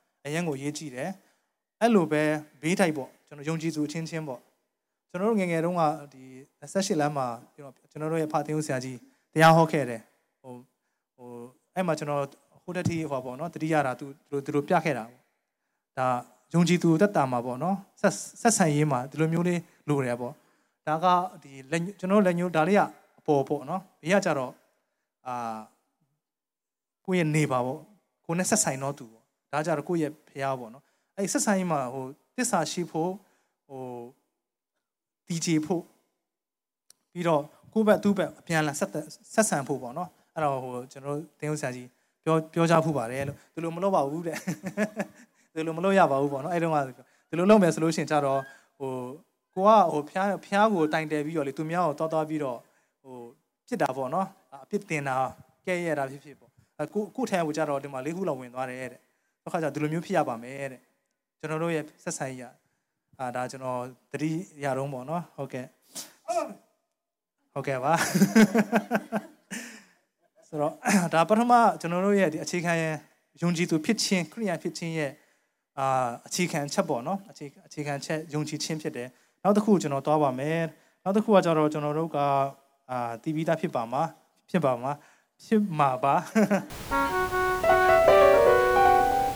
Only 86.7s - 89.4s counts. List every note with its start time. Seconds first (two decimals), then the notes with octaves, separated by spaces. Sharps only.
86.91 C#4 A#5
87.11 F#4
87.31 F#4
87.63 E5
87.69 F#4 F#5
87.89 E5
88.08 G4 D5
88.21 C#5
88.34 A#4
88.46 F#4 B4
88.76 G5
88.85 F#5
88.98 G5
89.11 G5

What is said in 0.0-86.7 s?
အရင်ကိုရေးကြည့်တယ်အဲ့လိုပဲဘေးထိုက်ပေါ့ကျွန်တော်ယုံကြည်သူအချင်းချင်းပေါ့ကျွန်တော်တို့ငငယ်တုန်းကဒီ 28လမ်းမှာကျွန်တော်တို့ရဲ့ဖာသင်းဦးဆရာကြီး တရားဟောခဲ့တယ်ဟိုဟိုအဲ့မှာကျွန်တော်ဟိုတက်တီဟောပေါ့နော်တတိယတာသူတို့သူတို့ပြခဲ့တာပေါ့ဒါယုံကြည်သူတက်တာမှာပေါ့နော်ဆက်ဆက်ဆံရေးမှာဒီလိုမျိုးလေးလိုတယ်ပေါ့ဒါကဒီလက်ကျွန်တော်လက်ညှိုးဒါလေးကအပေါ်ပေါ့နော်ဘေးကကြတော့အာကိုယ့်ရဲ့နေပါပေါ့ကိုယ်နဲ့ဆက်ဆိုင်တော့သူပေါ့ဒါကြတော့ကိုယ့်ရဲ့ဖះပေါ့နော်အဲ့ဆက်ဆိုင်ရေးမှာဟိုတစ္ဆာရှိဖို့ဟိုတီဂျီဖို့ပြီးတော့ကိုယ့်ဘက်သူ့ဘက်အပြန်လာဆက်ဆက်ဆံဖို့ပေါ့နော်အဲ့တော့ဟိုကျွန်တော်တို့တင်းဦးဆရာကြီးပြောပြောကြဖို့ပါတယ်လို့ဒီလိုမလုပ်ပါဘူးတဲ့ဒီလိုမလုပ်ရပါဘူးပေါ့နော်အဲ့တုန်းကဒီလိုလုပ်မယ်ဆိုလို့ရှိရင်ကြတော့ဟိုကိုကဟိုဖျားဖျားကိုတိုင်တယ်ပြီးတော့လေသူများကိုတောသွားပြီးတော့ဟိုပြစ်တာပေါ့နော်အပြစ်တင်တာကဲရတာဖြစ်ဖြစ်ပေါ့ကိုကိုထဲကိုကြတော့ဒီမှာလေးခုလောက်ဝင်သွားတယ်တဲ့တော့ခါကျဒီလိုမျိုးဖြစ်ရပါမယ်တဲ့ကျွန်တော်တို့ရဲ့ဆက်ဆံရေးအာဒါကျွန်တော်တတိရတော့ပေါ့နော်ဟုတ်ကဲ့ဟုတ်ကဲ့ပါဆိုတော့ဒါပထမကျွန်တော်တို့ရဲ့ဒီအခြေခံရဲ့ယုံကြည်သူဖြစ်ခြင်းခရိယာဖြစ်ခြင်းရဲ့အာအခြေခံချက်ပေါ့နော်အခြေအခြေခံချက်ယုံကြည်ခြင်းဖြစ်တယ်နောက်တစ်ခုကျွန်တော်သွားပါမယ်နောက်တစ်ခုကကျတော့ကျွန်တော်တို့ကအာတီးပြီးသားဖြစ်ပါမှာဖြစ်ပါမှာဖြစ်မှာပါ